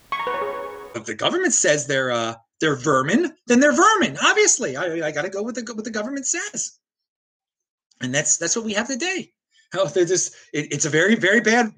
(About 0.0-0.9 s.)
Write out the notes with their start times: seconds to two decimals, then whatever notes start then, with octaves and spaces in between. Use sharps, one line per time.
0.12 C#6
0.20 A#5
0.27 B4
0.34 C#5
0.41 G#4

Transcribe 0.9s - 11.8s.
If the government says they're uh, they're vermin, then they're vermin. Obviously, I, I got to go with the what the government says, and that's that's what we have today. Oh, they're just it, it's a very very bad